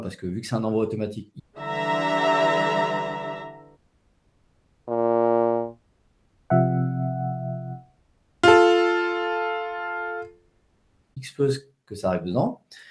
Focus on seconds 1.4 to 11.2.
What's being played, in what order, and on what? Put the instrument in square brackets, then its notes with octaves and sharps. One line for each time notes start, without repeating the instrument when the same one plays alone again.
[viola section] D3 E3 G3 E5 A#5
[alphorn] A#2
[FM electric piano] C3 F3 E5 F#5
[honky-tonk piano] F4 A4